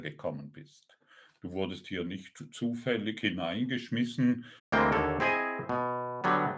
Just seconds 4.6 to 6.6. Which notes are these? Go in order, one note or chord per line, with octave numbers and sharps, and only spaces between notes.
D2 E3 G#3 A#3 C4 G5
D#2 D3 A4 C#5
C4 E4 G#4 D#5 G#5
B2
D3 F#3 G3 B3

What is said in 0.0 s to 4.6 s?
gekommen bist? Du wurdest hier nicht zufällig hineingeschmissen